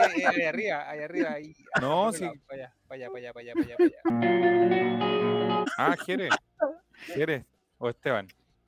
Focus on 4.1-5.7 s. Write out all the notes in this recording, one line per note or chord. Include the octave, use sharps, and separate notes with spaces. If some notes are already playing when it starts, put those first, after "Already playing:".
Already playing: A#2
F#3 F4
A#2 F4
F#3
F#4
A#2
F#3 G#4
A#2
F#3
G#4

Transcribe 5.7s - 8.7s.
Ah, Jere. Jere. O Esteban.